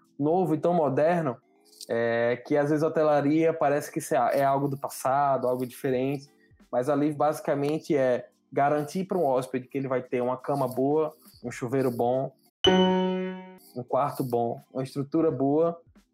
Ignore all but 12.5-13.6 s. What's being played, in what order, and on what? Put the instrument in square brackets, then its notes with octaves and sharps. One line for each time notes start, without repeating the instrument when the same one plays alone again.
[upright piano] F#3 F#7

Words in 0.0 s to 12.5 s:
novo e tão moderno é, que às vezes hotelaria parece que é algo do passado, algo diferente. Mas a Live basicamente é garantir para um hóspede que ele vai ter uma cama boa, um chuveiro bom,